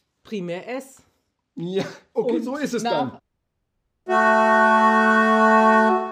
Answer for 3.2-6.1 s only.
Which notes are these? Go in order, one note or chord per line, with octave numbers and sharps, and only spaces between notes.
A3 F#4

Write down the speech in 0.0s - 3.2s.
primär S. Ja, okay, Und so ist es nach, dann.